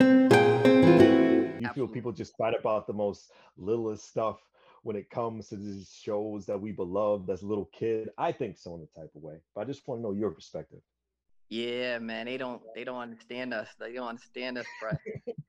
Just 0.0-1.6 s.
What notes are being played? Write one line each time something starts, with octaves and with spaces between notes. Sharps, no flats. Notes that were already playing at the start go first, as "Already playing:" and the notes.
C4
A#2 G#4 G5
C4
E3 F4
A3 E4 F#4